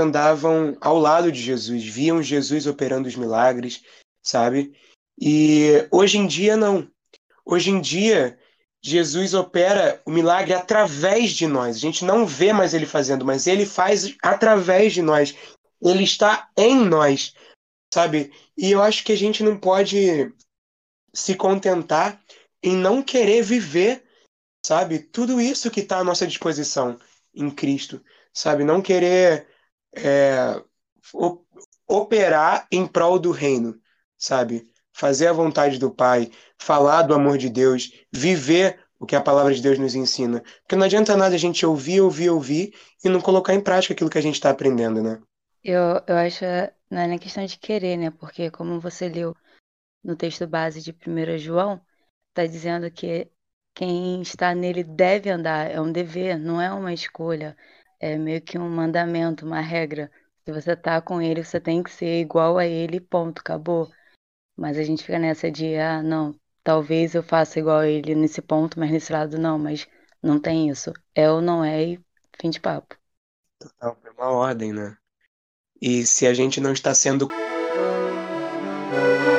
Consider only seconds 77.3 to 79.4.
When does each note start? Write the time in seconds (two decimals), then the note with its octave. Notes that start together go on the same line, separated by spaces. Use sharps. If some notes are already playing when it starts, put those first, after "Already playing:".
Already playing: E4 A4
77.46 B3
77.75 F#3
78.04 E4
78.33 D3
78.62 G3
78.90 C#3 B4
79.20 D4